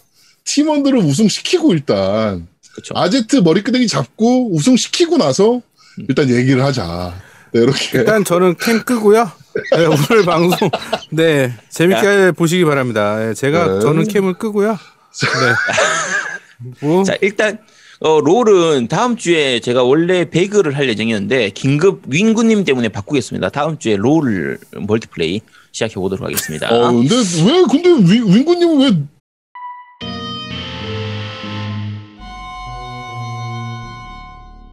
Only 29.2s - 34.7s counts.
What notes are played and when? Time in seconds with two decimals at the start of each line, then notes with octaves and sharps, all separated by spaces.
29.55 B5
30.02 F#2 B2 A#3 D#5
30.51 F2 B2 A3 C4
30.80 G#2 A4
31.43 G#2
32.19 F#1 F#5 C6
32.66 B2
33.08 A#2
33.82 D1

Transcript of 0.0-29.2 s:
팀원들을 우승시키고 일단, 그렇죠. 아제트 머리끄댕이 잡고 우승시키고 나서 일단 얘기를 하자. 네, 이렇게. 일단 저는 캠 끄고요. 네, 오늘 방송 네 재밌게 보시기 바랍니다. 네, 제가 네. 저는 캠을 끄고요. 네. 뭐자 일단 어, 롤은 다음 주에 제가 원래 배그를 할 예정이었는데 긴급 윙구님 때문에 바꾸겠습니다. 다음 주에 롤 멀티플레이 시작해 보도록 하겠습니다. 어, 근데 왜, 근데 윈, 윈구님은 왜,